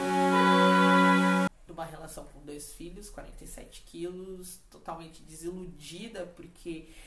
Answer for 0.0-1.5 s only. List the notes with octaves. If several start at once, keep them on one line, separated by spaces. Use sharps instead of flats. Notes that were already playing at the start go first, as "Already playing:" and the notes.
Already playing: F#3 C#4
B4